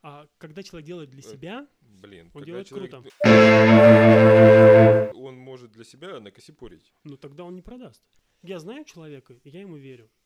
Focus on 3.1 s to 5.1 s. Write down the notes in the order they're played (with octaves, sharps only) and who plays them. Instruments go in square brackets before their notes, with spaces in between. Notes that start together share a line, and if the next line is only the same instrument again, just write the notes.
[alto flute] D5
[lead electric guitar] A2 [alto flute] C5
[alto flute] D5
D5
C5